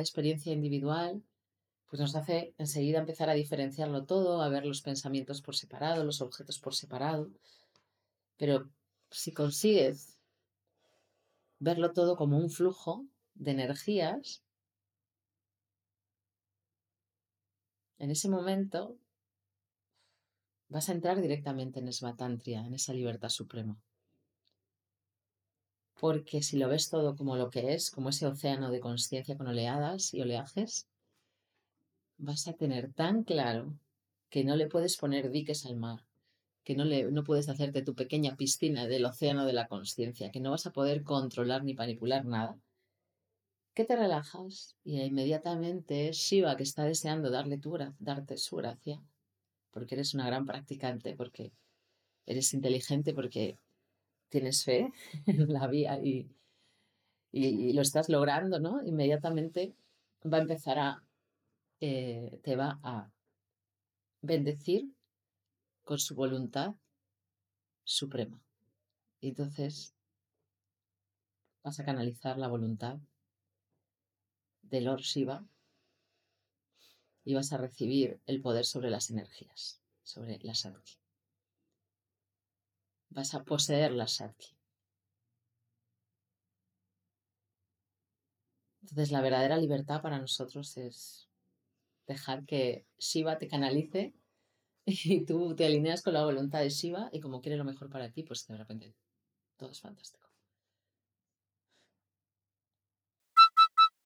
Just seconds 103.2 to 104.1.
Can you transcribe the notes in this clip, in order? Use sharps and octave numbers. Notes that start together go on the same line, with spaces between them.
E6
E6
E6